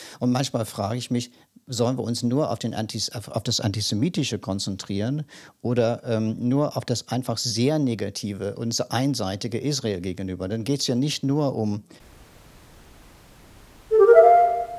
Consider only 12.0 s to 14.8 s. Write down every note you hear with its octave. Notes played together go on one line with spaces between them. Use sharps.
A4
G4
A#4
E5
F5